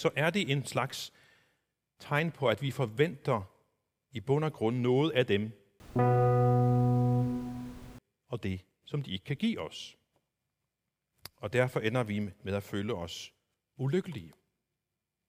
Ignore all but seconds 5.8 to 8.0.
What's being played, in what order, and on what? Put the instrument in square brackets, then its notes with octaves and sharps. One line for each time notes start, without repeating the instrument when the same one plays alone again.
[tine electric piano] B2 B3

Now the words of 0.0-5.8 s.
så er det en slags tegn på, at vi forventer i bund og grund noget af dem